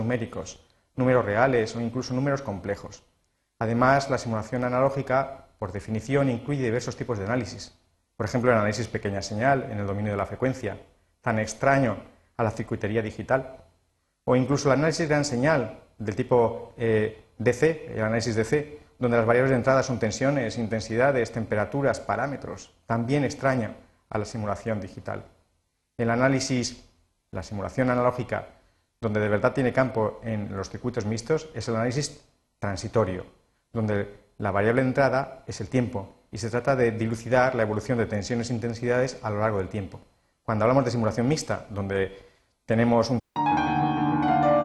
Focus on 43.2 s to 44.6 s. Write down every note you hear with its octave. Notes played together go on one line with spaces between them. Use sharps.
D3 A#5
G#5
D#2
G5
D3 F#5
D#2
D3
D#2
F#5
D3 F5
D5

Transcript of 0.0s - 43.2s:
numéricos, números reales o incluso números complejos. Además, la simulación analógica, por definición, incluye diversos tipos de análisis. Por ejemplo, el análisis pequeña señal en el dominio de la frecuencia, tan extraño a la circuitería digital. O incluso el análisis gran señal del tipo eh, DC, el análisis DC, donde las variables de entrada son tensiones, intensidades, temperaturas, parámetros, también extraña a la simulación digital. El análisis, la simulación analógica, donde de verdad tiene campo en los circuitos mixtos, es el análisis transitorio, donde la variable de entrada es el tiempo y se trata de dilucidar la evolución de tensiones e intensidades a lo largo del tiempo. Cuando hablamos de simulación mixta, donde tenemos un